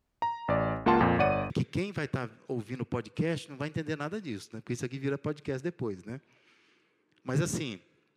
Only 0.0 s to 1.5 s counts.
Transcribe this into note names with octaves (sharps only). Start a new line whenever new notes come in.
A#5
A1 D5
C#2 A#3 F4 F#5 A5 C6
F2 A#2
G1 C#5 D5 F#5 D#7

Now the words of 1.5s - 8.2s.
que quem vai estar tá ouvindo o podcast não vai entender nada disso, né? Porque isso aqui vira podcast depois, né? Mas assim,